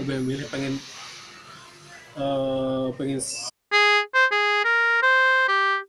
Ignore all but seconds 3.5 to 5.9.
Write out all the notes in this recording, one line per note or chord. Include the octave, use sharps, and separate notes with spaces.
G#4
C5
G#4
A#4
C5
G4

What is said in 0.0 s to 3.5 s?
boleh milih pengen eh pengen